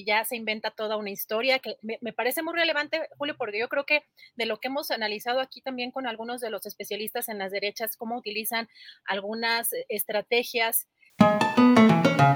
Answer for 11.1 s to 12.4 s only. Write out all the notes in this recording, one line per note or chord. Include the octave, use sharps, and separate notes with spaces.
G#3
A5
B3
A3
E3
C#4
C#3